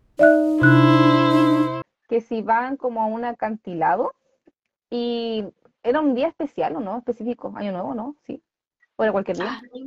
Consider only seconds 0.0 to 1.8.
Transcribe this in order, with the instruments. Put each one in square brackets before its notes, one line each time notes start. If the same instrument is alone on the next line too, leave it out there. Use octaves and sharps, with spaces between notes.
[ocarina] D#4 [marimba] D5 E5 F#6
[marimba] C3 F#6 [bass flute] D4 [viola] E4 C5
[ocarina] D#4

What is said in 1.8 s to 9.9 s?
que si van como a un acantilado y era un día especial o no, específico, año nuevo, ¿no? Sí. O era cualquier día.